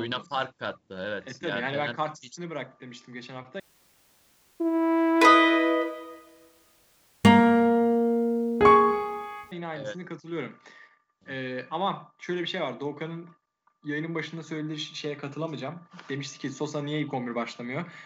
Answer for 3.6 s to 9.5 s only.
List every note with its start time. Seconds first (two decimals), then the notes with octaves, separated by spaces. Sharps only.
4.61 E4
5.21 B4 D#5
7.25 A#3
8.61 G#4 C#6